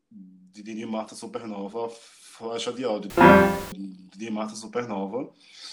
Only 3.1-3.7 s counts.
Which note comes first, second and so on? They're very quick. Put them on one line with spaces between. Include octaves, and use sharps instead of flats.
F3 F2 G3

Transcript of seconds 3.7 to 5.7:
de Marta Supernova,